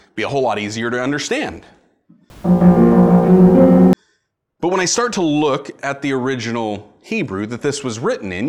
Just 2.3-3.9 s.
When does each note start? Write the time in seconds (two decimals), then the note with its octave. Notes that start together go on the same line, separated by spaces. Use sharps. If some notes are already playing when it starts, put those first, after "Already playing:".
2.44 A#1
2.61 A#1
2.76 A#2
2.92 A#1
3.07 A#1
3.23 F#3
3.39 A#1
3.55 C4
3.71 F#3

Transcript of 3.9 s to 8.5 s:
But when I start to look at the original Hebrew that this was written in,